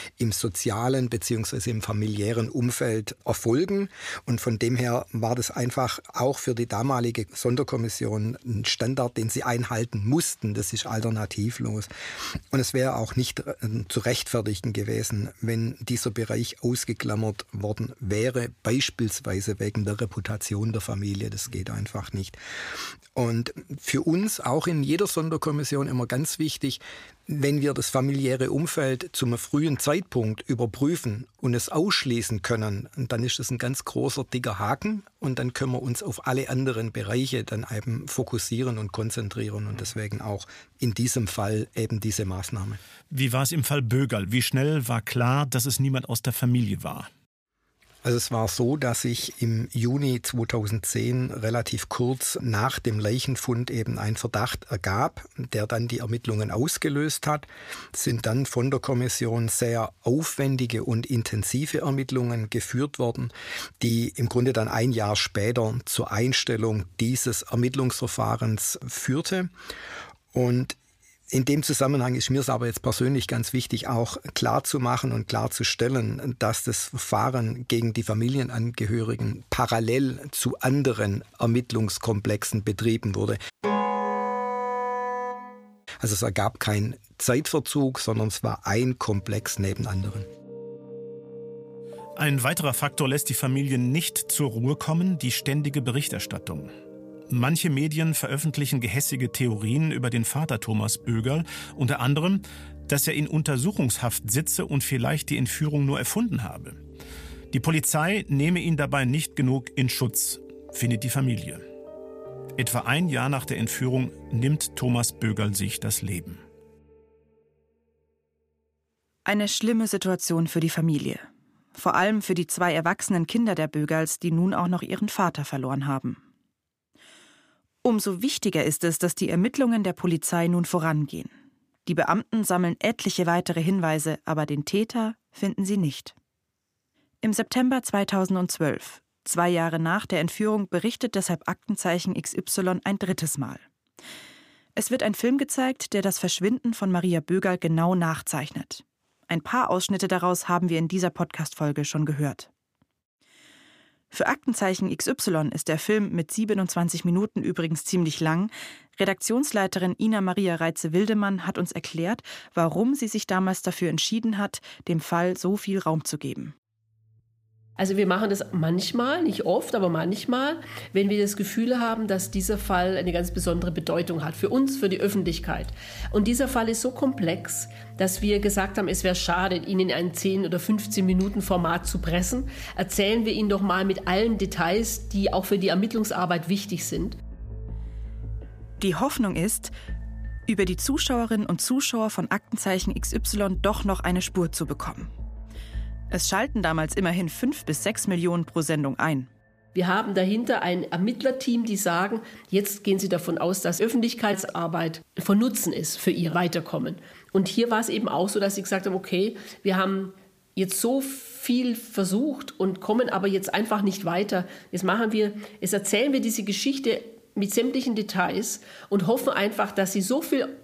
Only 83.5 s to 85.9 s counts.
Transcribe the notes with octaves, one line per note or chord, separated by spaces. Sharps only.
G#3 B3 C#5